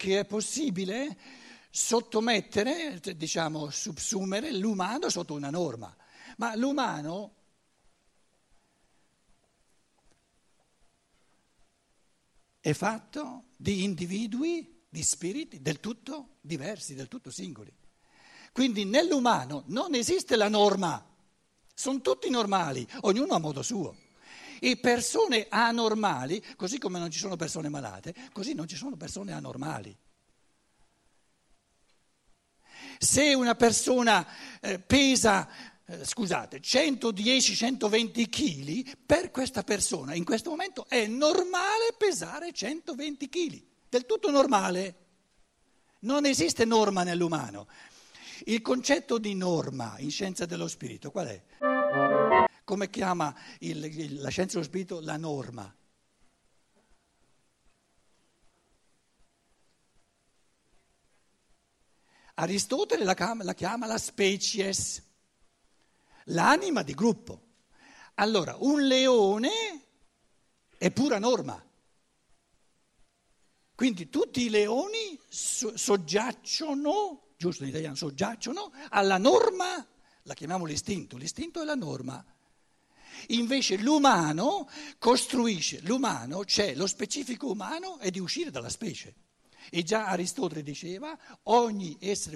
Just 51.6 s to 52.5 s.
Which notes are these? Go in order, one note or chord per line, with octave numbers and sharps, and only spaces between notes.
C4 D5
C#3 D5
A3 C4
E2 G2 F#4 E5 A#5 C6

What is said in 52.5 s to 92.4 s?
Come chiama il, il, la scienza dello spirito la norma? Aristotele la, la chiama la species, l'anima di gruppo. Allora, un leone è pura norma. Quindi tutti i leoni soggiacciono, giusto in italiano, soggiacciono alla norma, la chiamiamo l'istinto, l'istinto è la norma. Invece l'umano costruisce, l'umano c'è, lo specifico umano è di uscire dalla specie. E già Aristotele diceva, ogni essere